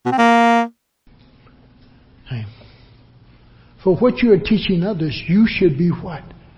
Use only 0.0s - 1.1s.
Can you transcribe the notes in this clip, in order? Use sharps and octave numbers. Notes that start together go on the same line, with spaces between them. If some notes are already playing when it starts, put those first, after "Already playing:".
B2
C4
A#3